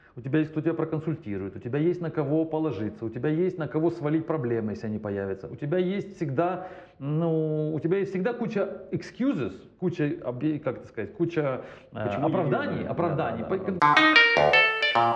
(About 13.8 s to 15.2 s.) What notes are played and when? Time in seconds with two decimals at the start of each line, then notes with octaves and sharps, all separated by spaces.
13.82 D3
13.97 D#4
14.16 A#4
14.37 D2
14.53 A4
14.82 D5
14.95 A#2